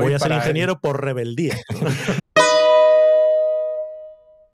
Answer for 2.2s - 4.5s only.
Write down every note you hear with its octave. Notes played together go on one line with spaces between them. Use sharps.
B4 D#5